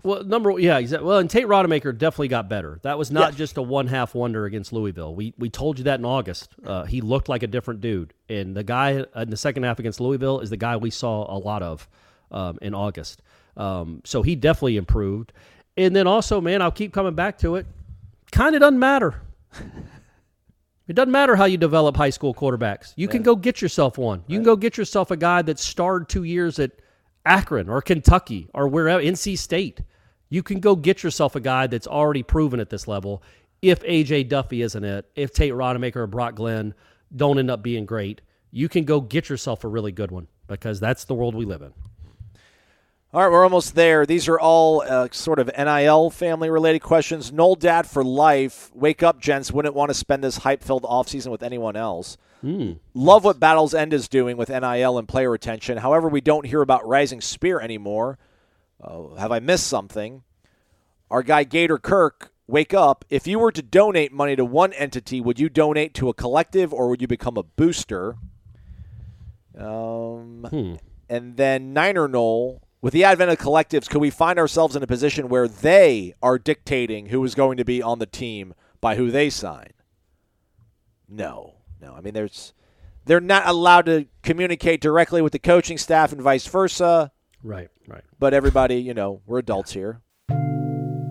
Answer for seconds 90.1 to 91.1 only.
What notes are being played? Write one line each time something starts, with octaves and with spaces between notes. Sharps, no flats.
B2 D3 F5